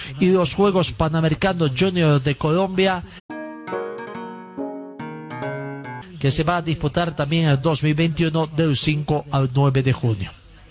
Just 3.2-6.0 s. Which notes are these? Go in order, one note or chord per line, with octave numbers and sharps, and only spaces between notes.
A#3 D#4
F#3
G#3 F#4 A#4 C#5 F#5
A#3
G#3
F#3 A#3
C#4 G#4 D#5
D#3 A#3
B2
C#3 C#4 G#4 D#5
B2 B3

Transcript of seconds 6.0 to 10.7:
que se va a disputar también en el 2021 del 5 al 9 de junio.